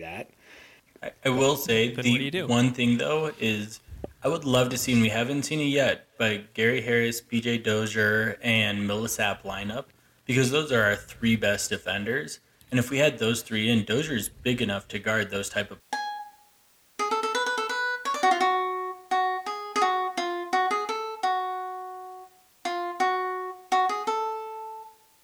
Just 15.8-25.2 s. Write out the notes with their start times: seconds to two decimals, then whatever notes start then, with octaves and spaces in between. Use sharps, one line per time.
15.93 G#5
16.99 G#4
17.11 A4
17.23 A4
17.35 B4
17.46 B4
17.58 A4
17.69 B4
18.05 C#5
18.14 D5
18.23 F#4
18.31 F4
18.40 F#4
19.11 F#4
19.46 G#4
19.76 G#4
19.82 F#4
20.17 F4
20.53 F#4
20.71 G#4
20.89 A4
21.23 F#4
22.65 F4
23.00 F#4
23.72 F#4
23.89 G#4
24.07 A4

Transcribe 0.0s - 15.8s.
that. I, I will say Then the what do you do? one thing though is I would love to see, and we haven't seen it yet, but Gary Harris, PJ Dozier, and Millsap lineup because those are our three best defenders. And if we had those three in, Dozier's big enough to guard those type of